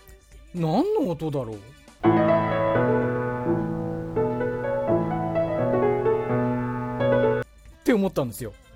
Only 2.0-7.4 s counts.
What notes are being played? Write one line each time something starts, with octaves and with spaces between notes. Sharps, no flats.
A2 E3 F#5
D#5
E5
C#5
B2 B4
A4
B4
A2 E3
B2 A4
B4
C#5
A2 E3 E5
F#5
E5
D#5
B2 C#5
F#4
G#4
A4
B2
B2 C#5
B4
A4